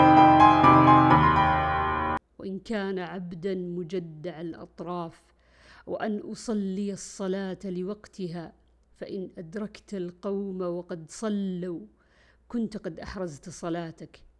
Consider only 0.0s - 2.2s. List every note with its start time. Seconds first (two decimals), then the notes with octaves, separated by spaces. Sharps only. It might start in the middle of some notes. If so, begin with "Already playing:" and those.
Already playing: F2 C3 D#3 C5 G5 B5
0.17 F2 G5 B5
0.40 G#5 C6
0.63 C3 B5 D6
0.68 D#3
0.87 G#5 C6
1.10 D#2 B5
1.23 C6
1.36 G5 B5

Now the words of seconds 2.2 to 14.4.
وإن كان عبدا مجدع الأطراف وأن أصلي الصلاة لوقتها فإن أدركت القوم وقد صلوا كنت قد أحرزت صلاتك